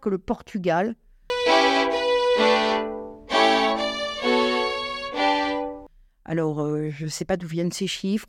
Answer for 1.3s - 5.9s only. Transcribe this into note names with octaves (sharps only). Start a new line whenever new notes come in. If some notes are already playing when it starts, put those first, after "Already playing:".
Already playing: B4
C#4 E4 G4
B4
A3 D4 G4
A3 C#4 E4 G4 C#5
D5
B3 F#4 A4 C#5
D4 G4 B4